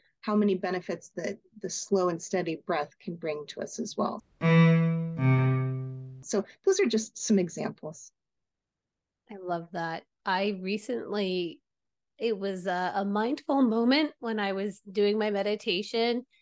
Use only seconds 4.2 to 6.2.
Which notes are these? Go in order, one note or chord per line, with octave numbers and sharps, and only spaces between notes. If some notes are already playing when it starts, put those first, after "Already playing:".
E3
C3